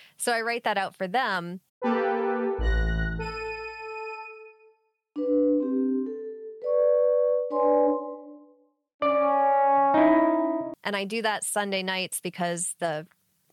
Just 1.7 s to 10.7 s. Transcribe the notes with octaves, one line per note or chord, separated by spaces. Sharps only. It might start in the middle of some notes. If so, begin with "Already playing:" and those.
A#3 G4 A4 B4
A1 F#6 A#6
A4 D#7
D4 B4
C4 G4
A4
B4 D5 C#6
D4 B4 C#5 D5 G#5 C6
C#4 D5
D#4 E4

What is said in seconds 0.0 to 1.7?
So I write that out for them.